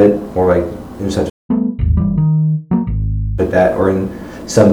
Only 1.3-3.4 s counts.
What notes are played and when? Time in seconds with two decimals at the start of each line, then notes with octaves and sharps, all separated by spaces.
1.50 G3 A3 B3
1.79 D#1 G#1
1.97 G1 E3 G3
2.18 D#3
2.71 F#3 A#3
2.87 G#1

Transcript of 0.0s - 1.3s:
it, or like and such